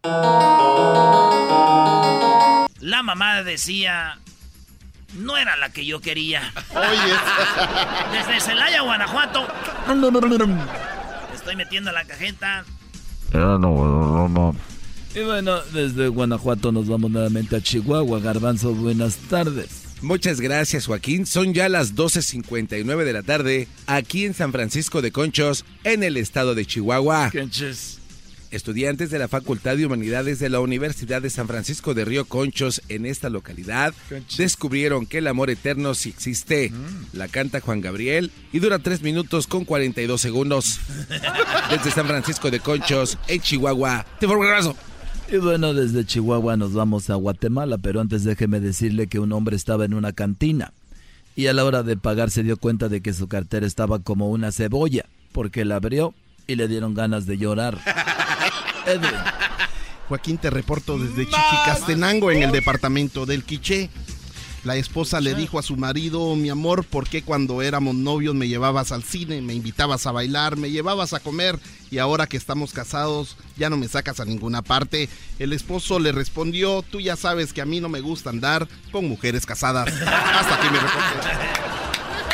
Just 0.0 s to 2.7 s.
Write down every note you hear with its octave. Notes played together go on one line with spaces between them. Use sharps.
E3
A#3
D#4
C#3
E3
A#3
G#3
C#4
D#3
D#3
G#3
C#4
A#3
C#4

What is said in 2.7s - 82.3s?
la mamá decía, no era la que yo quería. Desde Celaya, Guanajuato. Estoy metiendo la cajeta. Y bueno, desde Guanajuato nos vamos nuevamente a Chihuahua. Garbanzo, buenas tardes. Muchas gracias Joaquín. Son ya las 12.59 de la tarde aquí en San Francisco de Conchos, en el estado de Chihuahua. Estudiantes de la Facultad de Humanidades de la Universidad de San Francisco de Río Conchos en esta localidad descubrieron que el amor eterno sí existe. La canta Juan Gabriel y dura 3 minutos con 42 segundos. Desde San Francisco de Conchos, en Chihuahua. Te formo un abrazo. Y bueno, desde Chihuahua nos vamos a Guatemala, pero antes déjeme decirle que un hombre estaba en una cantina y a la hora de pagar se dio cuenta de que su cartera estaba como una cebolla, porque la abrió y le dieron ganas de llorar. Edwin. Joaquín, te reporto desde Chichicastenango, en el departamento del Quiché. La esposa le dijo a su marido, mi amor, ¿por qué cuando éramos novios me llevabas al cine, me invitabas a bailar, me llevabas a comer y ahora que estamos casados ya no me sacas a ninguna parte? El esposo le respondió, tú ya sabes que a mí no me gusta andar con mujeres casadas. Hasta aquí me reporte.